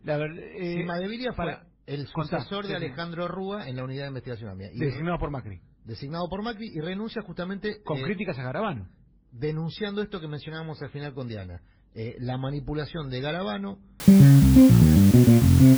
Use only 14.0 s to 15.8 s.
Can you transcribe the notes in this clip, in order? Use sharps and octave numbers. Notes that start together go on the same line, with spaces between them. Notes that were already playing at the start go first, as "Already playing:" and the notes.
G3
C#3
C2
C4
A#1
D#2
G2
B2
A#2
F1
C3